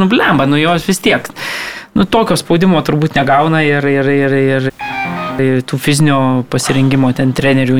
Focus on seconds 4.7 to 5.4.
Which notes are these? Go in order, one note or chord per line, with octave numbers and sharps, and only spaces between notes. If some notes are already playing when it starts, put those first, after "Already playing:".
C3 G#5
G5
F3
D#5